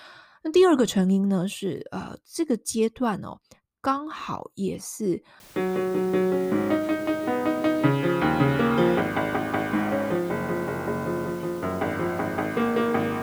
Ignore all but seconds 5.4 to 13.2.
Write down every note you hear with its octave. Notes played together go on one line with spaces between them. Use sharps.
F#3
F#3
F#3
F#3
C#4
G#2
D#4
D#4
D#4
B3
D#4
D#4
C#3
F3
D#2
C#3
A#3
F3
G#1
G#1
G#1
G#1
G#2
C#4
F3
F#1
F3
F#1
F#1
F3
F3
F3
F#2
G#1
F3
G#1
G#1
A#3
A#3
G#1